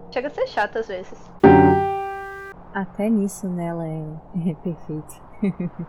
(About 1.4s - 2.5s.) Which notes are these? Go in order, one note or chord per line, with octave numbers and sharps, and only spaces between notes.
F#2 D3 F#3 G4